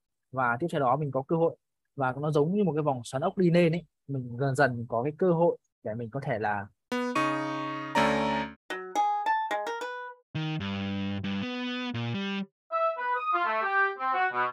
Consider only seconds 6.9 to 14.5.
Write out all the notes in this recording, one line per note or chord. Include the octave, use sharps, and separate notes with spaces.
B3
C#3 D#4 C#6 D#7
D2 A3 C#4 D5 A#5
F#3
G#4
A5
G#3
A#4
B4
D#3
G2
G2
B3
A#2
G3
E5
B4
D#6
F4
A3
G4
C4
F#4
B2